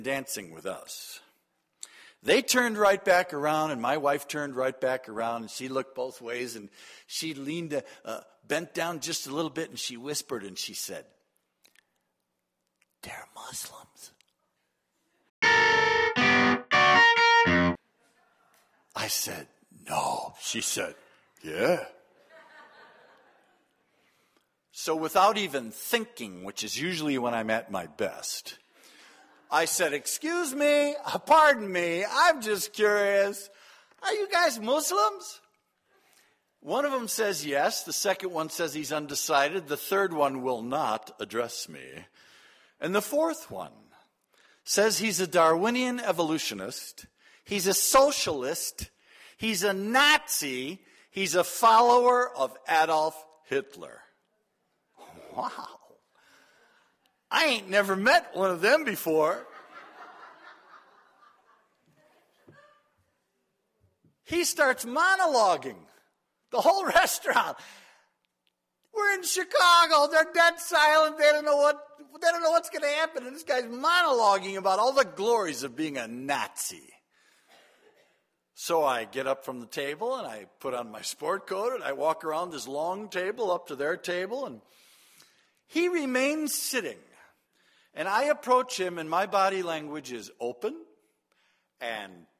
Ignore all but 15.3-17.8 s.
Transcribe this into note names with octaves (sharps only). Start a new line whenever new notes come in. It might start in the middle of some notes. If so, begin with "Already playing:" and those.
A4 A#4
B3 G4
F#4 D5
A#4
A#4
F2